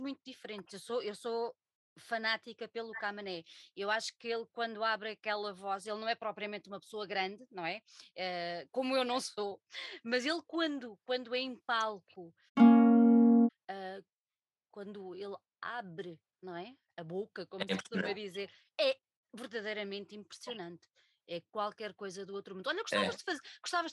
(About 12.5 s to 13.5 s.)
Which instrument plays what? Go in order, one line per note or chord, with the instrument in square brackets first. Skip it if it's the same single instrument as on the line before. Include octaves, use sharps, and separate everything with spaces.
[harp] A#3 C#4